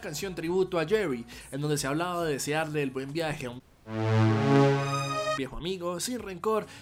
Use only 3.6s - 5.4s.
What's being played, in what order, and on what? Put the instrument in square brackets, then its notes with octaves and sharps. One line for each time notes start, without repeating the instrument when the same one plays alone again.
[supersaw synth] A2
C#3
D#6
D#5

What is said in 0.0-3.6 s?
canción tributo a Jerry, en donde se hablaba de desearle el buen viaje a un